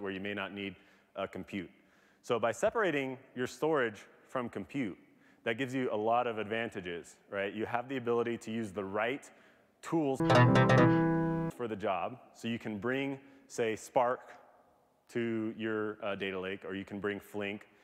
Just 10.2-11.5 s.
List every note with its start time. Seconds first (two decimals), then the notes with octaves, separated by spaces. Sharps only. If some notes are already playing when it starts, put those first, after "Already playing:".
Already playing: E3
10.30 C3
10.35 B2
10.45 G3 C4
10.55 C3
10.69 C3
10.77 B2 E3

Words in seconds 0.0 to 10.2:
where you may not need compute. So by separating your storage from compute. That gives you a lot of advantages, right? You have the ability to use the right tools